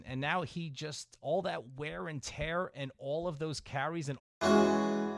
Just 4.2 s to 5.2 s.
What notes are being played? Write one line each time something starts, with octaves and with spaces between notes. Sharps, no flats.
E3 G#3 C#4 F#4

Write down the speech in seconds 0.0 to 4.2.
And now he just, all that wear and tear and all of those carries and